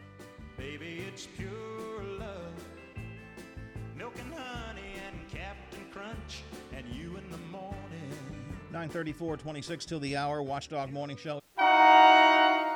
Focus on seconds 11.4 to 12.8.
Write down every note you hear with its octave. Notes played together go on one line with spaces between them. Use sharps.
D#4 E4 F#4 F5 F#5 A#5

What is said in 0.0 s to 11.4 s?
baby, it's pure 934, 26 till the hour, Watchdog Morning Show.